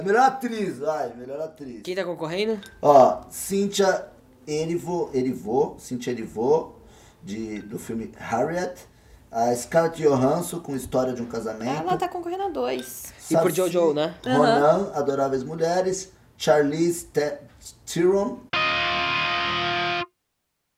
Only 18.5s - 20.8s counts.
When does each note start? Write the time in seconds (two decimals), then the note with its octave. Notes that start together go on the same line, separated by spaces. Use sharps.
18.54 F4 D#5